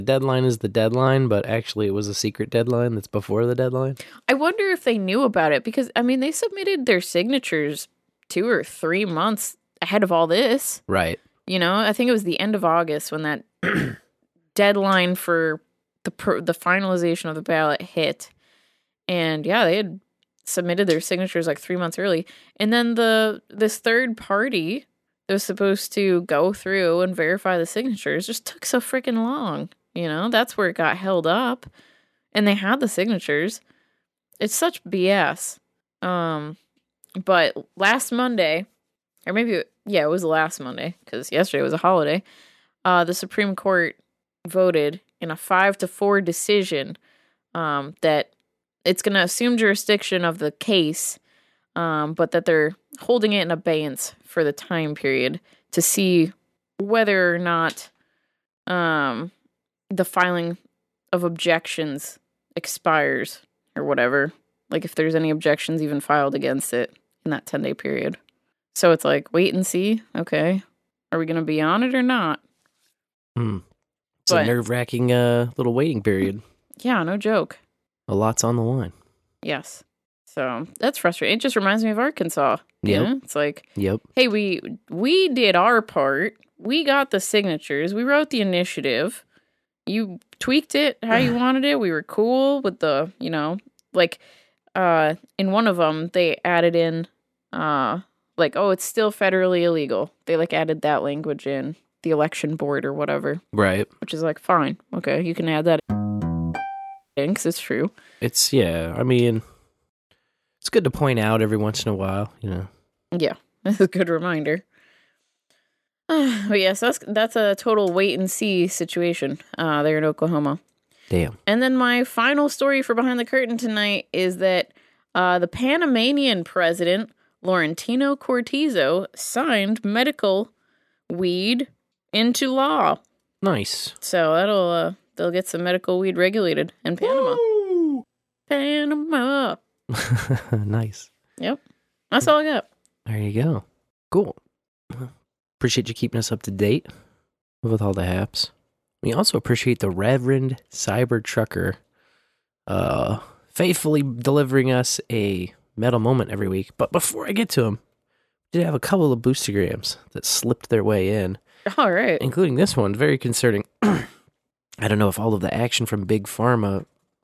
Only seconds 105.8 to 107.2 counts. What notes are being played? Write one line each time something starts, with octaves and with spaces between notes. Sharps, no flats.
G#2
E2
G5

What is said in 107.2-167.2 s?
in cuz it's true. It's yeah. I mean, it's good to point out every once in a while. You know. Yeah, that's a good reminder. but yes, that's that's a total wait and see situation uh, there in Oklahoma. Damn. And then my final story for behind the curtain tonight is that uh, the Panamanian president Laurentino Cortizo signed medical weed into law. Nice. So that'll uh, they'll get some medical weed regulated in Panama. Panama. nice. Yep, that's all I got. There you go. Cool. Appreciate you keeping us up to date with all the haps. We also appreciate the Reverend Cyber Trucker uh, faithfully delivering us a metal moment every week. But before I get to him, we did have a couple of boostergrams that slipped their way in, All right. including this one. Very concerning. I don't know if all of the action from Big Pharma